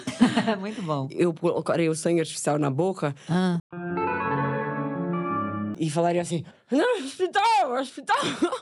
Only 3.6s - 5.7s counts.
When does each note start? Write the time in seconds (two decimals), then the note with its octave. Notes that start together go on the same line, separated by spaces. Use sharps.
3.73 F3
3.90 F#2
3.97 A4
4.07 A3 B4
4.20 C#5
4.25 C#3
4.31 A4
4.38 B4
4.42 A3 C#5
4.61 D3
4.77 C#4
4.95 F3
5.12 C#4 D5
5.30 G#2
5.48 G#2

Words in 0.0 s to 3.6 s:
muito bom. eu colocaria o sangue artificial na boca Ah.